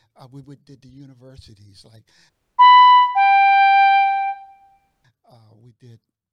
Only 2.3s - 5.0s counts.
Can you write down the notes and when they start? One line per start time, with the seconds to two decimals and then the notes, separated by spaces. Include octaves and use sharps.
2.59 B5
3.15 G5